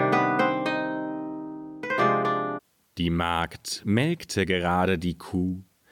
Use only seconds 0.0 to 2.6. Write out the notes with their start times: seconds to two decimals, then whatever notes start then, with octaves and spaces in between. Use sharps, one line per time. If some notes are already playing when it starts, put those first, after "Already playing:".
Already playing: C3 D#3 G3 D4 D5
0.12 B3 B4
0.39 C4 C5
0.66 D#4 D#5
1.83 B4
1.90 C5
1.98 C3 F3 G#3 D4 D5
2.25 D4 D5